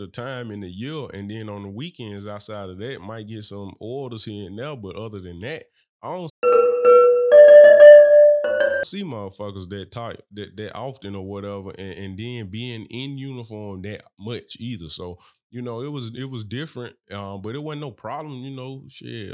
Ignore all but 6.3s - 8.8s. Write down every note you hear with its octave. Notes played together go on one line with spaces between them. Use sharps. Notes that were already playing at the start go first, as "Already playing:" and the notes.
B4
A#4
B4
D5
D5
D#5
D5
C5
C#5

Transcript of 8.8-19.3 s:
see motherfuckers that type that that often or whatever, and, and then being in uniform that much either. So you know, it was it was different, uh, but it wasn't no problem. You know, shit,